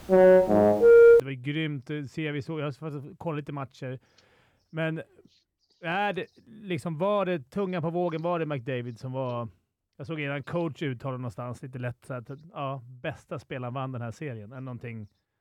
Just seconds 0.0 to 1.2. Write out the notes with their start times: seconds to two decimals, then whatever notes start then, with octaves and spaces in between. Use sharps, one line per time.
0.10 F#3
0.48 G#2
0.81 A#4